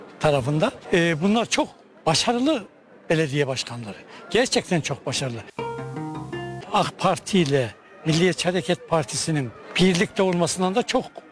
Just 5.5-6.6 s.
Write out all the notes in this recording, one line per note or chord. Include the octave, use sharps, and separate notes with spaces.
C2 A#4
C3
D#3
C2
C2 F4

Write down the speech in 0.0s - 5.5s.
tarafında. E, bunlar çok başarılı belediye başkanları. Gerçekten çok başarılı.